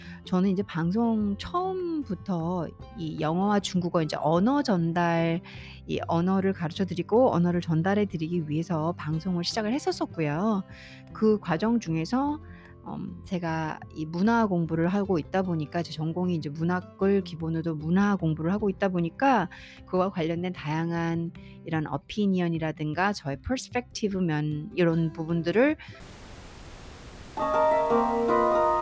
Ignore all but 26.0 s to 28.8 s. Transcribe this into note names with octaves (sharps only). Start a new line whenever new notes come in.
C#4 D#5 A5
A#4 A5
E5
A#3 C4
F4 B4 D#5
A#4 D#6